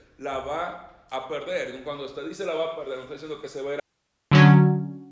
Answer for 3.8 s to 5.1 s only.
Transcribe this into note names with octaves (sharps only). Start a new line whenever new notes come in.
D3 F#3 C#4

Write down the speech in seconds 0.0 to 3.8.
la va a perder. Cuando usted dice la va a perder, no está diciendo que se va a ir